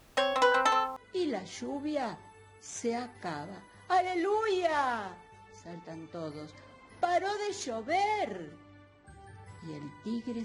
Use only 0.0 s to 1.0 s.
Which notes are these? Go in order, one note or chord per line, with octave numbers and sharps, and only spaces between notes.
C4 C#5
C4
B4
C4
A4
C4